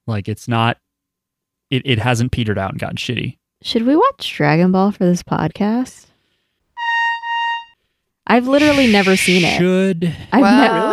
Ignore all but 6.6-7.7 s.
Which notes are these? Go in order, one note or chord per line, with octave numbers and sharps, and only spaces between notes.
A#5
A#5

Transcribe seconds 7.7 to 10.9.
I've literally never seen it. Should I've, Wow.